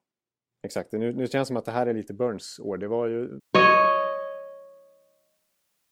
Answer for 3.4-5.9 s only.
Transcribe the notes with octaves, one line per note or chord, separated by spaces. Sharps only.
C#5 D#5